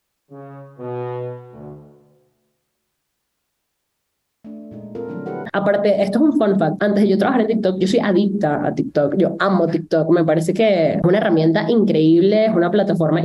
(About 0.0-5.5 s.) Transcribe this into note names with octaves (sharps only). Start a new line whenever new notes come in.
C#3
B2
D2
A3 D4
A#2 G#3 D#4
C4 F4 A4 A#4
D3 F3 F#3 A3 D4 E4
E4 F#4 G4 A4 B4 F#5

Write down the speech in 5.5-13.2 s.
Aparte, esto es un fun fact, antes de yo trabajar en TikTok, yo soy adicta a TikTok, yo amo TikTok, me parece que es una herramienta increíble, es una plataforma